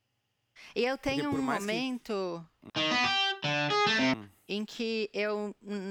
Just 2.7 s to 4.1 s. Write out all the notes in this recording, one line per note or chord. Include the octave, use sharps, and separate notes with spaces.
D#3
B3
G4
D3
G#4
A3
C3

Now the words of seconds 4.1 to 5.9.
hum. em que eu